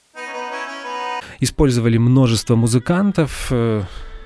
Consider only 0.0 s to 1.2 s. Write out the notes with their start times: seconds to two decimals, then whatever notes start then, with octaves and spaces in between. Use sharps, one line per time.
0.16 B3 D#4
0.27 C#4
0.33 B3 D#4
0.50 C#4 E4
0.67 C#4
0.84 B3 D#4